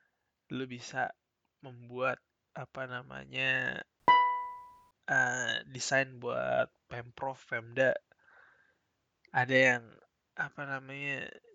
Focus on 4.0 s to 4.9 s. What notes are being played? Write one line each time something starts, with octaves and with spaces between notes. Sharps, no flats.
B5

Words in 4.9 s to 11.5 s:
uh, desain buat pemprov, pemda. Ada yang apa namanya